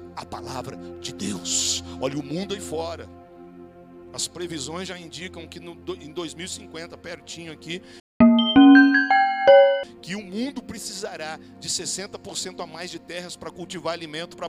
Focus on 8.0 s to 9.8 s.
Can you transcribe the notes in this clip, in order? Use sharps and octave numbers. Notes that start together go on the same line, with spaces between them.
A#3
G7
C#4
G6
G#6
G5
C#5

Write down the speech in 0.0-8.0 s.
a palavra de Deus. Olha o mundo aí fora. As previsões já indicam que no, em 2050, pertinho aqui,